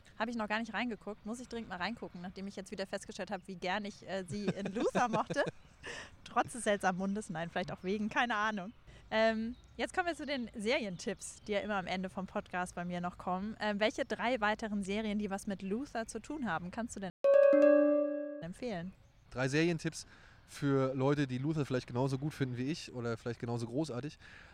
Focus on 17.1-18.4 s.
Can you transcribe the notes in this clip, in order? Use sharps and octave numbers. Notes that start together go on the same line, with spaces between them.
C#5
D5
C#5
D4
D5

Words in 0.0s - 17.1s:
Habe ich noch gar nicht reingeguckt. Muss ich dringend mal reingucken, nachdem ich jetzt wieder festgestellt habe, wie gern ich äh, sie in Luther mochte. Trotz des seltsamen Mundes. Nein, vielleicht auch wegen, keine Ahnung. Ähm, jetzt kommen wir zu den Serientipps, die ja immer am Ende vom Podcast bei mir noch kommen. Ähm, welche drei weiteren Serien, die was mit Luther zu tun haben, kannst du denn